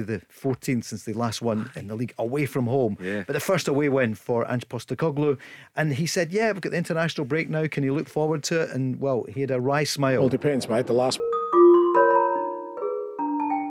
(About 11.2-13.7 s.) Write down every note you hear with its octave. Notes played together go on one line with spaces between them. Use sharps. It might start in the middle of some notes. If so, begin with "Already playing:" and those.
Already playing: A#4
D#6
F4 D6
C6
A#4 C#5 B5
B5
A#5
D#4
G#4 B4
D4 A#5
A5
G5